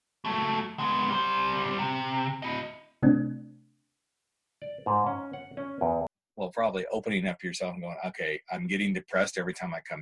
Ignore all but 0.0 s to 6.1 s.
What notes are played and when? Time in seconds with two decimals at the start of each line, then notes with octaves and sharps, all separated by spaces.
0.25 F#3 A3
0.79 G#3 B3
1.10 G3 C5
1.78 C3
2.42 E4 D#5
3.03 C3 A3 C4 D4
4.62 D5
4.86 G#2
5.07 C#4
5.33 F#5
5.57 C#4
5.81 E2